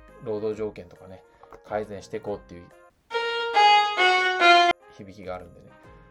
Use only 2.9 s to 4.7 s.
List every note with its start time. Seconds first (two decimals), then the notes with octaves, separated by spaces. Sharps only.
3.11 A#4
3.54 G#4
3.97 F#4
4.40 F4